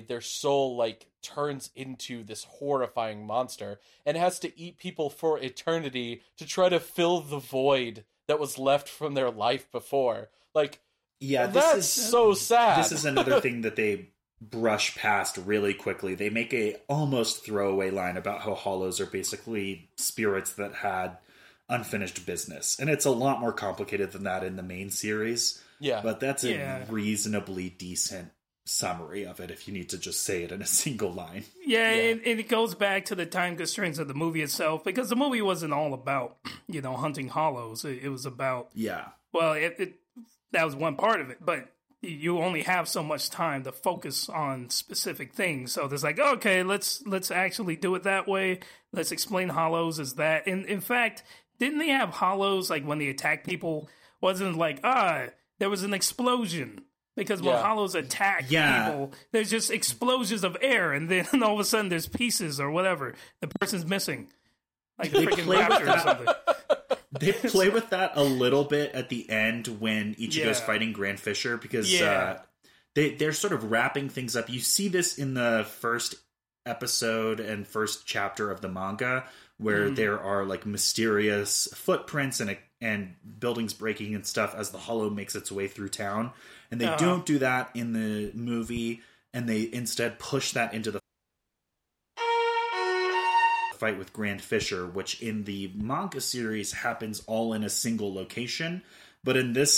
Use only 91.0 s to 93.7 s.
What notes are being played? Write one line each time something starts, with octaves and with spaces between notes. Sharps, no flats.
A#4
F#4
A#5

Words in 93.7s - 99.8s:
fight with Grand Fisher which in the manga series happens all in a single location but in this